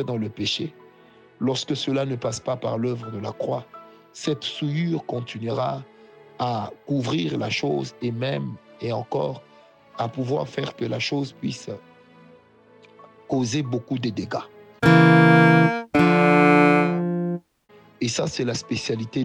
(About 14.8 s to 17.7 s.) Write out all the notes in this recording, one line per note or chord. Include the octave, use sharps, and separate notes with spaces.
C#3 E3 A#3
D3 F3 D4